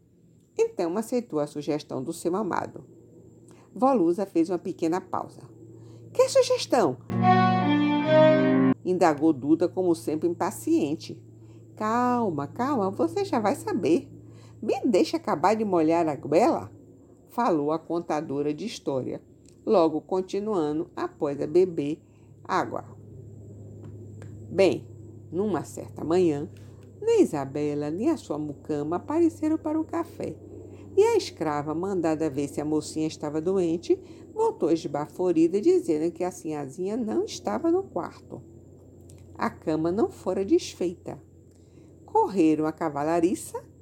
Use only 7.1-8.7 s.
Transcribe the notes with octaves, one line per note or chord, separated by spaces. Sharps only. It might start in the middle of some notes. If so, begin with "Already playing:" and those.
Already playing: A#2 F#3
F#4
D4
C3 F#3 D#4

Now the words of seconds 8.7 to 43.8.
indagou Duda, como sempre impaciente. Calma, calma, você já vai saber. Me deixa acabar de molhar a goela? Falou a contadora de história, logo continuando após a beber água. Bem, numa certa manhã, nem Isabela nem a sua mucama apareceram para o café. E a escrava, mandada ver se a mocinha estava doente, voltou esbaforida, dizendo que a sinhazinha não estava no quarto. A cama não fora desfeita. Correram a cavalariça,